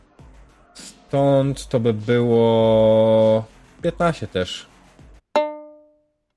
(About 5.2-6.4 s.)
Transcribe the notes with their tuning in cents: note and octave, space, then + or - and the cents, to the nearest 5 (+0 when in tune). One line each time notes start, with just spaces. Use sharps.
D4 +40